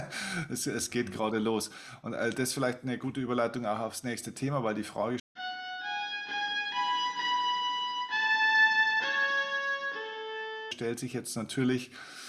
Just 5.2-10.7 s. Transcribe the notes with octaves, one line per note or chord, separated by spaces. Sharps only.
F#5
G#5
G#5
B5
B5
A5
C#5
A4